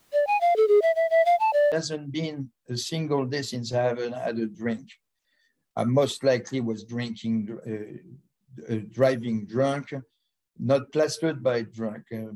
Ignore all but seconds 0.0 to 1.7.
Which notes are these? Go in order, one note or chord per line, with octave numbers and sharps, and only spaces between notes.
D5
G#5
F5
A4
G#4
E5
E5
E5
F5
A5
D5